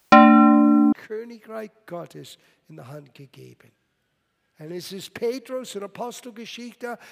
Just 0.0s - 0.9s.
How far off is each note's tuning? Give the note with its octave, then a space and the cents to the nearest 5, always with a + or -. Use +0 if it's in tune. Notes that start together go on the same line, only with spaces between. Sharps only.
A3 +45 D4 +0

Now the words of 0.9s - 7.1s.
Königreich Gottes in die Hand gegeben. Und es ist Petrus in Apostelgeschichte,